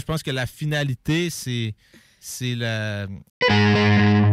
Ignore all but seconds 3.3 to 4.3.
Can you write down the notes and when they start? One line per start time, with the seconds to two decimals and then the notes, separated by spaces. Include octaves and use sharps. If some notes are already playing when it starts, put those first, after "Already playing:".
3.42 B4
3.49 G#2 G#3 G#4
3.75 G#3
3.99 G#2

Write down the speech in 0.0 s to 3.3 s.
Je pense que la finalité, c'est, c'est la,